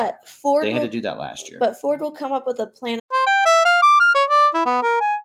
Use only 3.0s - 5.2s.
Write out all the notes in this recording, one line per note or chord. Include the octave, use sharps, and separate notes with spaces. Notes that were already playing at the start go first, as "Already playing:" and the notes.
C5
G5
E5
F5
D6
F6
C#5
D5
E4
B3
A#4
G#5